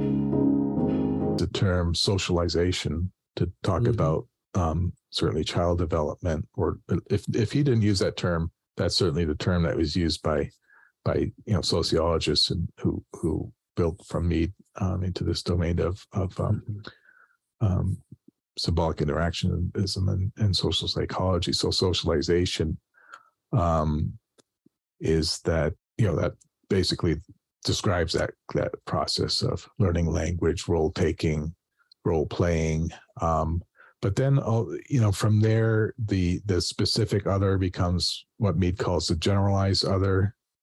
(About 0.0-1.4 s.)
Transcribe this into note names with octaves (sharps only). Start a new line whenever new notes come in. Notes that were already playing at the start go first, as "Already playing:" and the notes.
Already playing: C#2 C#3 G#3 D#4
C#2 C#3 G#3 D#4
F2 D#3 G#3 D#4
D#3 G#3 D#4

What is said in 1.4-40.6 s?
the term socialization to talk Mhm. about um, certainly child development. Or if if he didn't use that term, that's certainly the term that was used by by you know sociologists and who who built from Mead um, into this domain of of um, um, symbolic interactionism and, and social psychology. So socialization um, is that you know that basically describes that that process of learning language, role taking, role playing. Um, but then you know from there the the specific other becomes what Mead calls the generalized other.